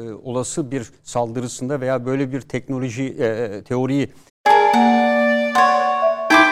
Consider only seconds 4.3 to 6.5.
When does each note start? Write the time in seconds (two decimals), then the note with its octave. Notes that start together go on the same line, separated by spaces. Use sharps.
4.46 G#4 A#4 D5 G#5 A5
4.74 A#3 F#5
5.55 C#5 F#5 C6
6.02 E5
6.30 D#4 E4 C5 G5 D6